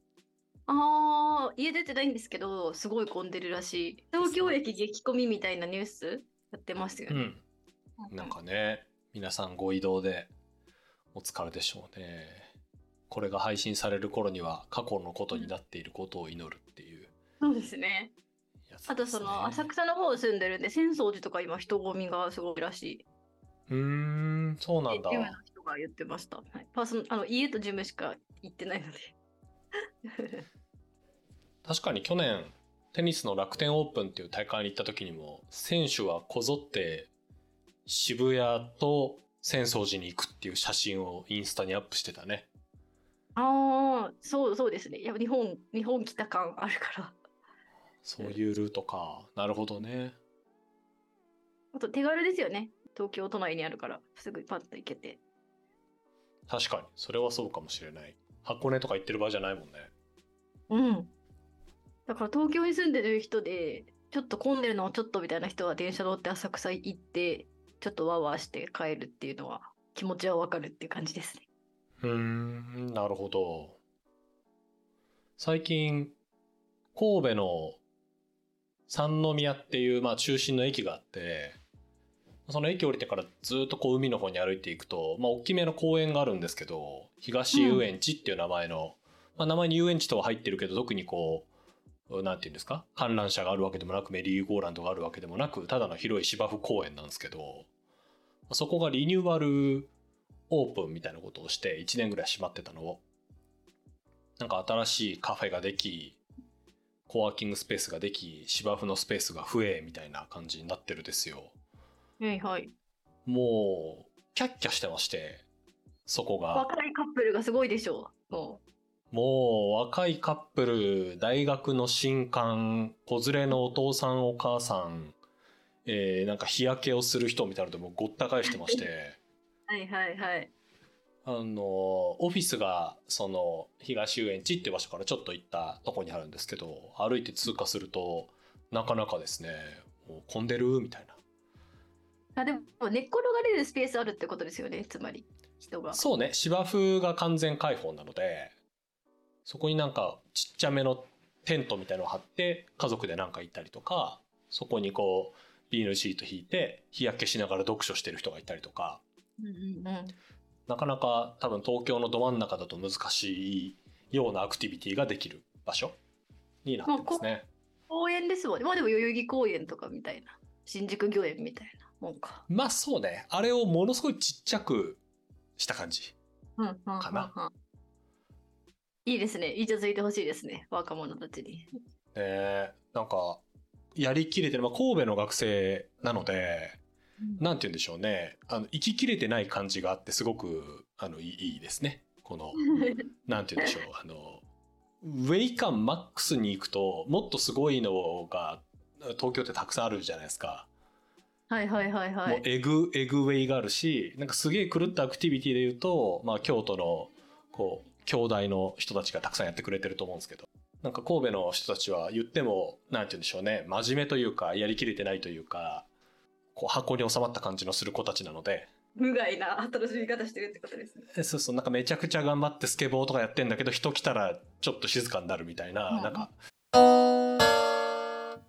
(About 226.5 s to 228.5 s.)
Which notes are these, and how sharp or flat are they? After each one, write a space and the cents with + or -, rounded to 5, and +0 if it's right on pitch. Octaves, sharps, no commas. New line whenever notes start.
B3 +5 D#4 +0
A#3 -15 D4 +30 C#5 +25